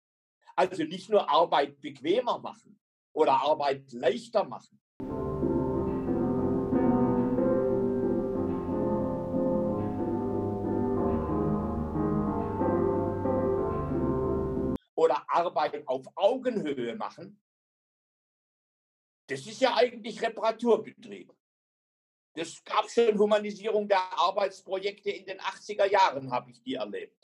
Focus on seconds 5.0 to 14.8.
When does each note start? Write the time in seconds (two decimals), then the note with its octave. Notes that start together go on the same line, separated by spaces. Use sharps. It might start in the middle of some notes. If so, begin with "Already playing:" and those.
Already playing: C3 G3 D4
5.09 D2
5.42 C3 G3 D4
5.74 F2
6.07 C3 G3 B3
6.39 F2
6.72 C3 G3 B3
7.05 B2
7.38 G3 C4
7.70 B2
8.03 G3 C4
8.35 F2
8.68 C3 F3 G#3 D4
9.00 F2
9.33 C3 F3 G#3 D4
9.66 G#2
9.98 G3 B3 D4
10.31 G#2
10.64 G3 B3 D4
10.97 D#2
11.28 D#3 G#3
11.62 D#2
11.95 D#3 G#3
12.27 G2
12.59 F3 C4 G4
12.93 G2
13.25 F3 C4 G4
13.57 D2
13.90 C3 G3
14.23 D2
14.56 C3 G3